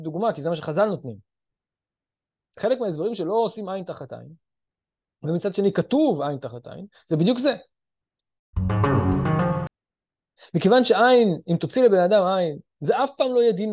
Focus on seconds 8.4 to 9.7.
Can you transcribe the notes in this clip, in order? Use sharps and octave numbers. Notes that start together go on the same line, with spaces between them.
F#2
G#2
C#3
F#2
C#3
D#3
F3